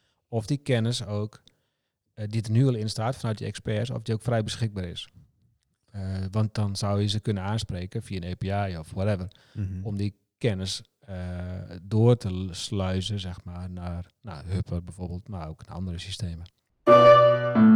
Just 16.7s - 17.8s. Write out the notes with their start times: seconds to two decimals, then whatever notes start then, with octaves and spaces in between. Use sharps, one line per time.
16.87 B2 D5
17.55 A2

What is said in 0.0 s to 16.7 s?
of die kennis ook, eh, die er nu al in staat vanuit die experts, of die ook vrij beschikbaar is. Want dan zou je ze kunnen aanspreken via een API of whatever Mhm. om die kennis door te sluizen, zeg maar, naar nou, Hupper bijvoorbeeld, maar ook naar andere systemen.